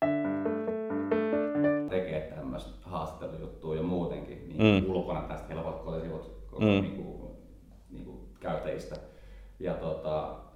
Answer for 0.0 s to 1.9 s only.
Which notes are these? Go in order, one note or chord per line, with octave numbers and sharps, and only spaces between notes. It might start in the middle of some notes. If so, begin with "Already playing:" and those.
D3 E5
G2
A3
A3
G2
A3
D4
D3
D5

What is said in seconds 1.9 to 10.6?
tekemään tämmöistä haastattelujuttua jo muutenkin niin mm. ulkona tästä helpot kotisivut mm. niin kuin, niin kuin käyttäjistä. Ja tota,